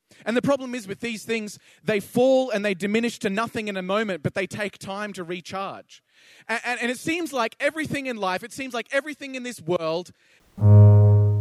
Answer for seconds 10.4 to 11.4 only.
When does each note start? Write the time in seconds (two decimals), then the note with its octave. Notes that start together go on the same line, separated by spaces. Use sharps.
10.60 G#2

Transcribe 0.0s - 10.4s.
And the problem is with these things, they fall and they diminish to nothing in a moment, but they take time to recharge. And, and, and, it seems like everything in life, it seems like everything in this world